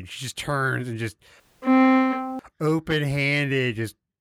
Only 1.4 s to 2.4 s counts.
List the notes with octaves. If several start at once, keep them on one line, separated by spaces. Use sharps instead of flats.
C4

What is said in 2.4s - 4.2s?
open handed, just